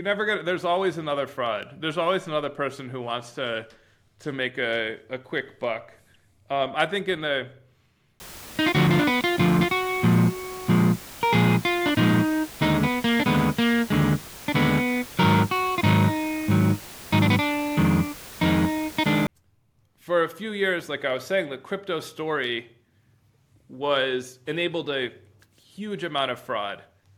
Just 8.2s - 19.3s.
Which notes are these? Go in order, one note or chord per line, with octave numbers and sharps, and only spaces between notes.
D#4
F4
D2 D3 F3 F#4
F4
D4
B3
F4
D2 D3 F3 F4
F4
F#4
A#2 F3 G#3
A#2 F3 G#3
A#4
A#2 F3 G#3 G#4
F4
D4
A#2 F3 G#3 D#4
D#2 D3 G#3 D#4
B3
A#3
D4
D#2 D3 G#3 B3
A#3
D#2 D3 G#3
D4
D#2 D3 G#3 B3
G#2 D#3 F#3 A#4
F#4
F4
G#2 D#3 F#3 D#4
G#2 D#3 F#3
G#2 D#3 F#3 D#4
D4
B3
D4
F2 D#3 G#3
F2 D#3 G#3 D#4
D#4
D#3 G#3 D4